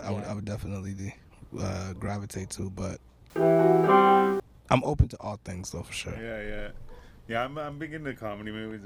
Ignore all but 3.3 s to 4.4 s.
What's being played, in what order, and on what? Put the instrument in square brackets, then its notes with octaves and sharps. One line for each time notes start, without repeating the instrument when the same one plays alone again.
[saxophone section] E3 [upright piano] G4
[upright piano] F#4
[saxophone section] G3 C4 [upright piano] G4
[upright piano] G4